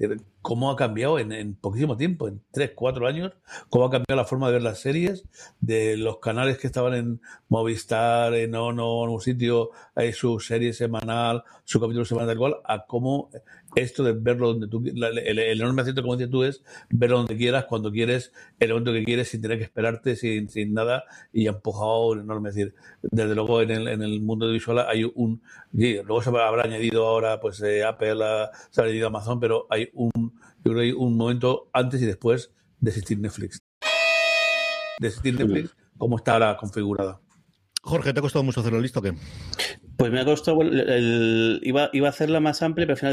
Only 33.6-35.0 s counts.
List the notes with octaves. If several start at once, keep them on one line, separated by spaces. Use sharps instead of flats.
D#5 E5